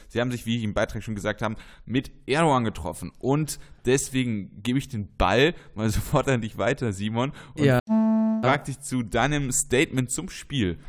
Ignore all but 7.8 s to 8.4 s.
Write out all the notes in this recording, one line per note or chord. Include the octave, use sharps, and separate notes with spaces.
A3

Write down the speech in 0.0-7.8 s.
sie haben sich, wie ich im Beitrag schon gesagt habe, mit Erdogan getroffen. Und deswegen gebe ich den Ball mal sofort an dich weiter, Simon, und ja.